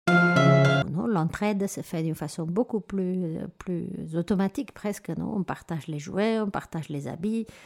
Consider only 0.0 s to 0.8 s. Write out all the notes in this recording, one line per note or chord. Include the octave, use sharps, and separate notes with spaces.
F3 F5
C#3 E5
F5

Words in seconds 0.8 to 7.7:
L'entraide se fait d'une façon beaucoup plus, automatique presque. Non? On partage les jouets, on partage les habits.